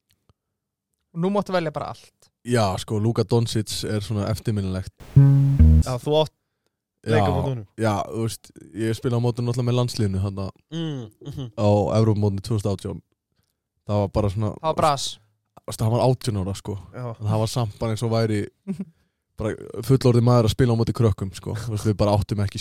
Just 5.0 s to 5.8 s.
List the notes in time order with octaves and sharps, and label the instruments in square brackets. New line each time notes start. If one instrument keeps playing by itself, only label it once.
[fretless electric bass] C#3
D#2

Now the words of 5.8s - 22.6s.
Já, þú átt leika honum já, þú veist, ég spila á mótinu alltaf með landsliðinu hann mm, mm á Európmótinu 2018 það var bara svona Það var bras. Hann var 18 ára sko. Já, en það var samt bara eins og væri bara fullorði maður að spila á móti krökkum sko, þú veist, við bara áttum ekki